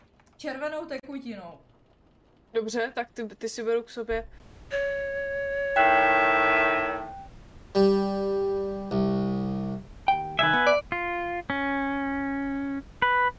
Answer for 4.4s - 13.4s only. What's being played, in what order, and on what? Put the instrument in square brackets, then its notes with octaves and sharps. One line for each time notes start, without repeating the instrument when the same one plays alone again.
[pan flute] C#5
[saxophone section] A2 D#3 E5 [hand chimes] G5 F#6
[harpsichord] G3
C2
[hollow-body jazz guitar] D#2 G5
[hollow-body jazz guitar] C2 D#3 [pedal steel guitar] B4 E5 [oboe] G#5
[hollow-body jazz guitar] B3
[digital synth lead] D5
[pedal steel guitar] F4
C#4
B4